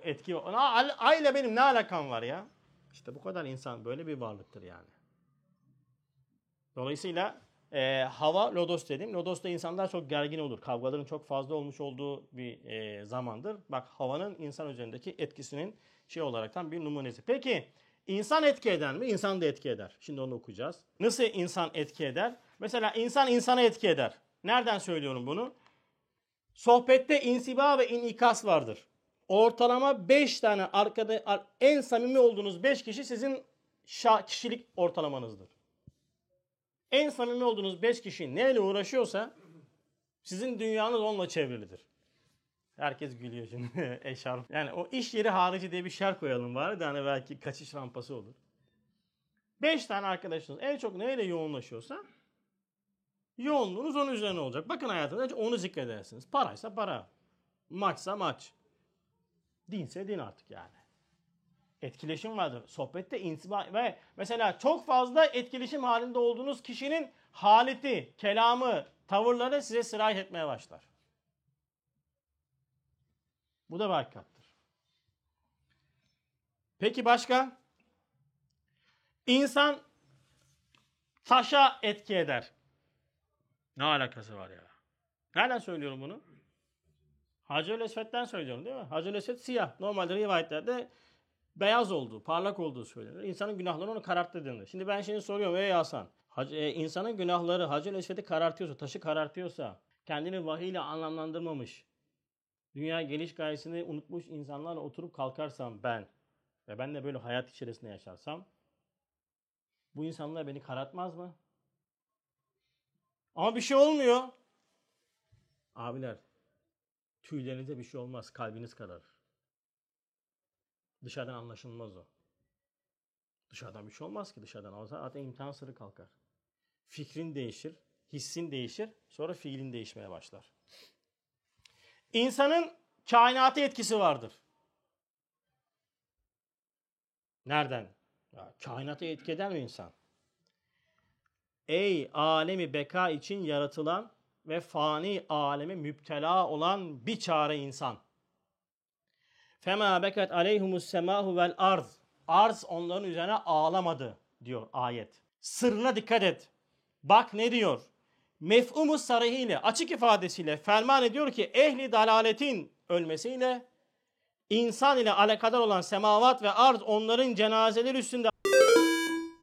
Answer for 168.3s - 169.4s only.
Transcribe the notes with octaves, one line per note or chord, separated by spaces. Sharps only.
G4
C5
A4
A#4
E4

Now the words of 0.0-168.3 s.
etki Ay ile benim ne alakam var ya? İşte bu kadar insan böyle bir varlıktır yani. Dolayısıyla e, hava lodos dedim. Lodos'ta insanlar çok gergin olur. Kavgaların çok fazla olmuş olduğu bir e, zamandır. Bak havanın insan üzerindeki etkisinin şey olaraktan bir numunesi. Peki insan etki eder mi? İnsan da etki eder. Şimdi onu okuyacağız. Nasıl insan etki eder? Mesela insan insana etki eder. Nereden söylüyorum bunu? Sohbette insiba ve inikas vardır. Ortalama 5 tane arkada en samimi olduğunuz 5 kişi sizin kişilik ortalamanızdır. En samimi olduğunuz 5 kişi neyle uğraşıyorsa sizin dünyanız onunla çevrilidir. Herkes gülüyor şimdi eşarp. Yani o iş yeri harici diye bir şer koyalım var da hani belki kaçış rampası olur. 5 tane arkadaşınız en çok neyle yoğunlaşıyorsa Yoğunluğunuz onun üzerine olacak. Bakın hayatınızda onu zikredersiniz. Paraysa para. Maçsa maç. Dinse din artık yani. Etkileşim vardır. Sohbette intiba ve mesela çok fazla etkileşim halinde olduğunuz kişinin haleti, kelamı, tavırları size sirayet etmeye başlar. Bu da barikattır. Peki başka? İnsan taşa etki eder. Ne alakası var ya? Nereden söylüyorum bunu? Hacer Esved'den söylüyorum değil mi? Hacer Esved siyah. Normalde rivayetlerde beyaz olduğu, parlak olduğu söylenir. İnsanın günahları onu kararttı denir. Şimdi ben şimdi soruyorum ey Hasan. E, insanın günahları Hacer Esved'i karartıyorsa, taşı karartıyorsa, kendini vahiy ile anlamlandırmamış, dünya geliş gayesini unutmuş insanlarla oturup kalkarsam ben ve ben de böyle hayat içerisinde yaşarsam bu insanlar beni karartmaz mı? Ama bir şey olmuyor. Abiler, tüylerinize bir şey olmaz. Kalbiniz kararır. Dışarıdan anlaşılmaz o. Dışarıdan bir şey olmaz ki dışarıdan. O zaten imtihan sırrı kalkar. Fikrin değişir, hissin değişir, sonra fiilin değişmeye başlar. İnsanın kainata etkisi vardır. Nereden? Ya, kainata etki mi insan? Ey alemi beka için yaratılan ve fani aleme müptela olan bir çare insan. Fema bekat aleyhumus semahu vel arz. Arz onların üzerine ağlamadı diyor ayet. Sırrına dikkat et. Bak ne diyor? Mef'umu sarıhiyle açık ifadesiyle ferman ediyor ki ehli dalaletin ölmesiyle insan ile alakadar olan semavat ve arz onların cenazeleri üstünde